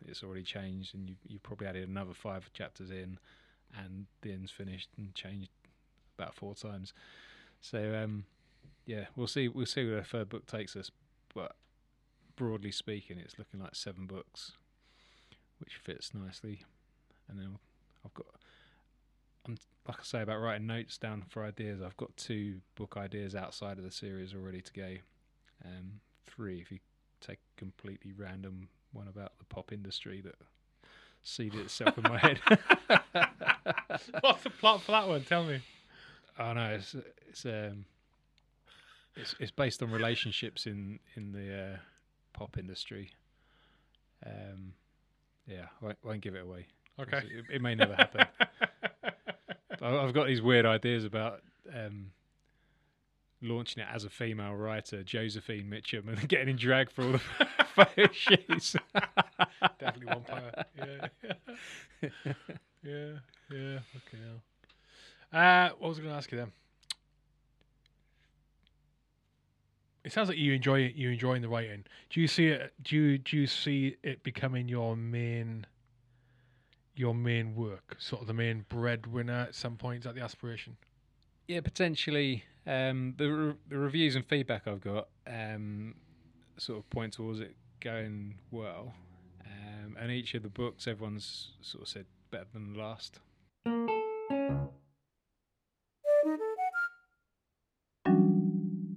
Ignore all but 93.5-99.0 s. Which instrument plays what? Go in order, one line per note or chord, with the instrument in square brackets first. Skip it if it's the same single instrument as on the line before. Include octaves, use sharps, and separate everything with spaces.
[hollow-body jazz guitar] A#3
A4
C#4
C#2
[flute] D5
D#4
A4
F#5
F6
[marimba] E3 F#3 G3 C#4 D4 F#4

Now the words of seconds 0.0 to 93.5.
it's already changed, and you you probably added another five chapters in, and the end's finished and changed about four times. So um, yeah, we'll see. We'll see where the third book takes us, but broadly speaking, it's looking like seven books, which fits nicely. And then I've got, I'm like I say about writing notes down for ideas. I've got two book ideas outside of the series already to go. Um, three if you take a completely random one about the pop industry that seeded itself in my head. What's the plot for that one? Tell me. Oh no, it's it's um it's it's based on relationships in in the uh, pop industry. Um, yeah, I won't, won't give it away. Okay. it, it may never happen. I've got these weird ideas about um, launching it as a female writer, Josephine Mitchum, and getting in drag for all the photo shoots. Definitely one para. Yeah. yeah. Yeah. Okay. Uh, what was I going to ask you then? It sounds like you enjoy it. You enjoying the writing. Do you see it? Do you do you see it becoming your main, your main work, sort of the main breadwinner at some point? Is that the aspiration? Yeah, potentially. Um, the re- the reviews and feedback I've got um, sort of point towards it going well, um, and each of the books, everyone's sort of said better than the last.